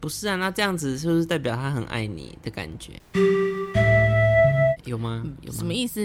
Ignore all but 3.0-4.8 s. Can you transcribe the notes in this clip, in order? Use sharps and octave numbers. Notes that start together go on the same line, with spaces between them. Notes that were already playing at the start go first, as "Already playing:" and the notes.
F#3 G4
C#2 A2 G#3 E5
C#3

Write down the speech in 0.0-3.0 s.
不是啊，那这样子是不是代表他很爱你的感觉？